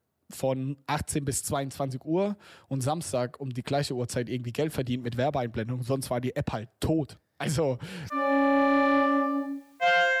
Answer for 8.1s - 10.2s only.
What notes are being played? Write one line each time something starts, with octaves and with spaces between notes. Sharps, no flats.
C#4 D5
C5 F5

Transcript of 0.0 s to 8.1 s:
von 18 bis 22 Uhr und Samstag um die gleiche Uhrzeit irgendwie Geld verdient mit Werbeeinblendung, sonst war die App halt tot. Also,